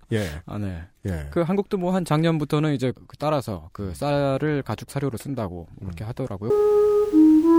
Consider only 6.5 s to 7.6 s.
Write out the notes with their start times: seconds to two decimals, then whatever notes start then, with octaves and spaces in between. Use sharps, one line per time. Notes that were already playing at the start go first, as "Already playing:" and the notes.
Already playing: G#4
7.12 D#4
7.42 E4